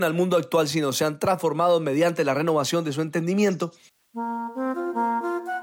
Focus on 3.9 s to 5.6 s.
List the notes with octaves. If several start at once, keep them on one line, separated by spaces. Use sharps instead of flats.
A#3
C4
F4
A#3
F4
F#5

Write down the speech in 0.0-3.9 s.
al mundo actual, sino sean transformados mediante la renovación de su entendimiento.